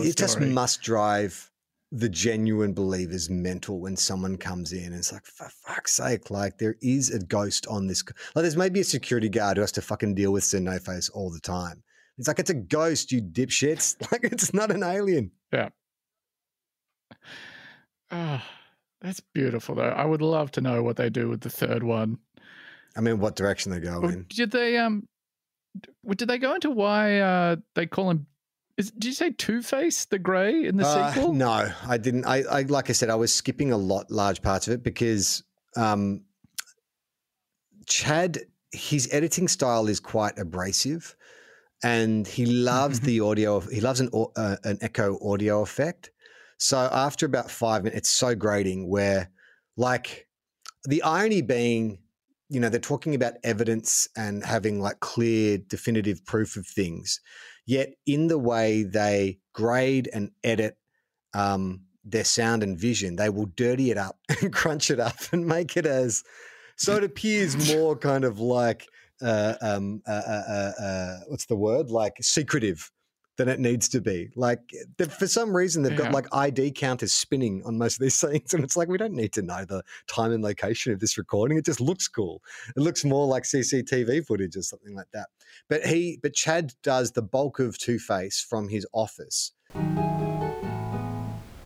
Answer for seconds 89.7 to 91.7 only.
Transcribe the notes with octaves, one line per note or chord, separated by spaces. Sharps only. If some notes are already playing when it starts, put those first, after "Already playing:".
G#2 D#3 F#3 D#4 F#4
E4 G#4
E4 G#4
F#4 A4
A2 E3 F#4 A4
G#3 B3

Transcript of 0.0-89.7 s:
your it just must drive the genuine believers mental when someone comes in and it's like, for fuck's sake, like there is a ghost on this. Like there's maybe a security guard who has to fucking deal with Sir No Face all the time. It's like, it's a ghost, you dipshits. Like it's not an alien. Yeah. Ah, that's beautiful, though. I would love to know what they do with the third one. I mean, what direction they go Or in. Did they um? Did they go into why uh they call him? Is, did you say Two Face the Grey in the Uh, sequel? No, I didn't. I, I, like I said, I was skipping a lot, large parts of it because um, Chad his editing style is quite abrasive, and he loves the audio. He loves an uh, an echo audio effect. So after about five minutes, it's so grating. Where like the irony being, you know, they're talking about evidence and having like clear, definitive proof of things. Yet in the way they grade and edit um, their sound and vision, they will dirty it up and crunch it up and make it as so it appears more kind of like uh, um, uh, uh, uh, uh, what's the word like secretive than it needs to be. Like for some reason they've got like ID counters spinning on most of these scenes, and it's like we don't need to know the time and location of this recording. It just looks cool. It looks more like CCTV footage or something like that. But he, but Chad does the bulk of Two Face from his office,